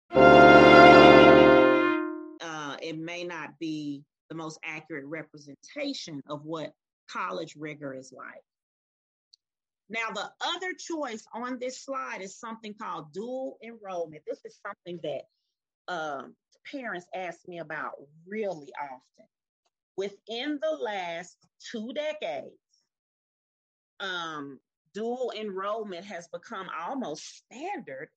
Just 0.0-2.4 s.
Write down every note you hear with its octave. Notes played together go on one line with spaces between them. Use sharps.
D2 C3 D#4 F4 F5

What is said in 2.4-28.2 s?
uh, it may not be the most accurate representation of what college rigor is like. Now, the other choice on this slide is something called dual enrollment. This is something that um, parents ask me about really often. Within the last two decades, um, dual enrollment has become almost standard